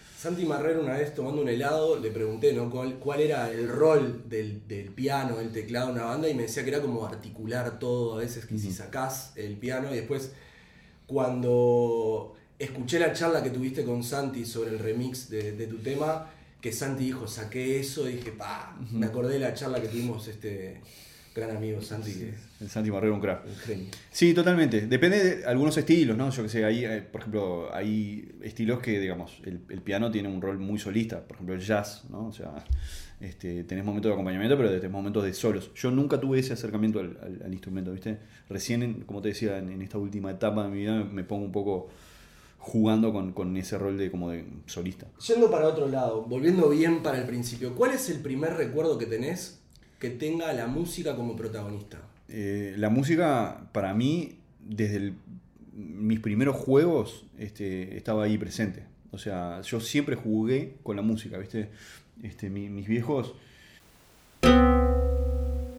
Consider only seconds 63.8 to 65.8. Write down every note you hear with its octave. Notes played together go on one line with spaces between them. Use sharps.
C#2 B3 C4